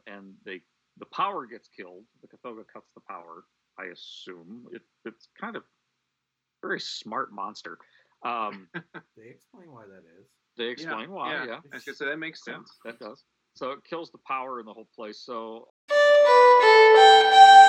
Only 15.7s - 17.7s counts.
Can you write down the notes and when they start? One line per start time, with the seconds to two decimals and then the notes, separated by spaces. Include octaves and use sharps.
15.90 D5
16.26 B4
16.61 A4
16.96 G5
17.33 G5